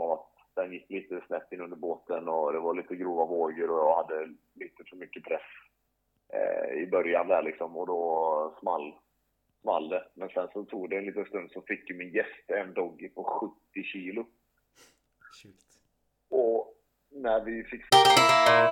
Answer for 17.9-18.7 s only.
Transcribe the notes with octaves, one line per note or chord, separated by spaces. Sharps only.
A#3 G4
A#3 G4
E4
A#3
A#2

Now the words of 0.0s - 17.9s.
av att den gick lite snett in under båten och det var lite grova vågor och jag hade lite för mycket press eh, i början där liksom och då small, small det. Men sen så tog det en liten stund så fick ju min gäst en doggy på 70 kilo. Sjukt. Och när vi fick